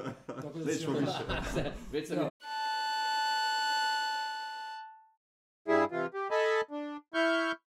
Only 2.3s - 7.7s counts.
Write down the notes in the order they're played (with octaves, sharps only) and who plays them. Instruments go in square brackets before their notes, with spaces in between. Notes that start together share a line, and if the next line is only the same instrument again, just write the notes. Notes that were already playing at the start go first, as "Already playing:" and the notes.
[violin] A5 F#6
[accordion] G2 G3 E4 G#4
C3 E3 F4
G4
A4 D#5 G#5 A5 B5
D4
E4 C#6 F6 G6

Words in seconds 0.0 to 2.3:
Tako da Nećemo više. Već sam ja.